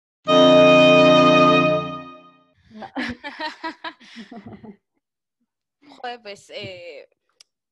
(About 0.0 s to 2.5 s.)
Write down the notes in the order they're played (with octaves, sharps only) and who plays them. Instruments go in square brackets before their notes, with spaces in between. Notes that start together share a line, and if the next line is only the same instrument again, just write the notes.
[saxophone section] F2 D3 D#5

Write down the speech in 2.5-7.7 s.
No. Joder, pues, eh,